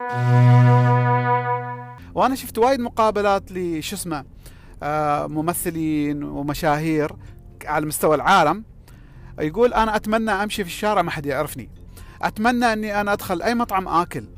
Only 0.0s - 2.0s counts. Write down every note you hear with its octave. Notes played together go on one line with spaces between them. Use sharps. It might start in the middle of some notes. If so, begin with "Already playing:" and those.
Already playing: B3
B2